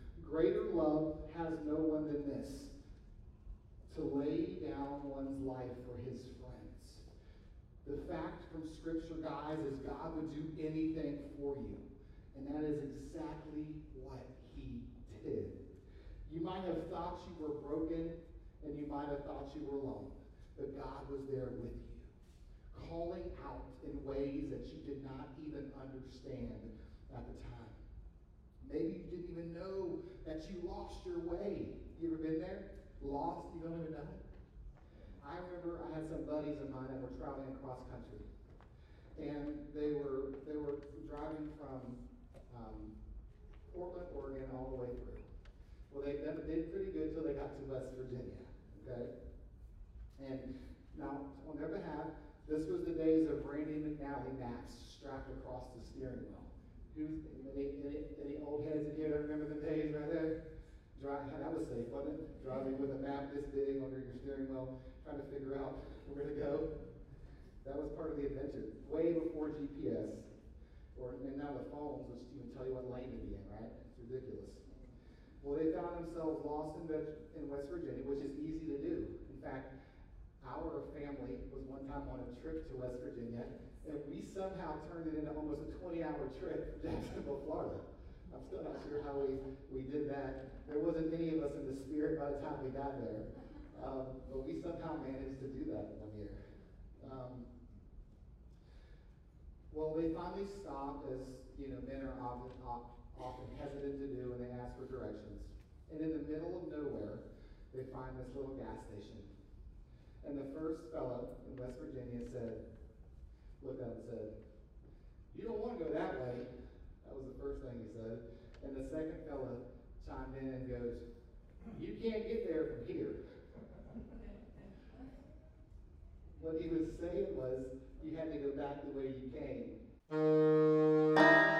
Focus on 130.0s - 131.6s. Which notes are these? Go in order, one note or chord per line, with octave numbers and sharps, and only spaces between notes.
D#3
G3 D#4 E4 A#5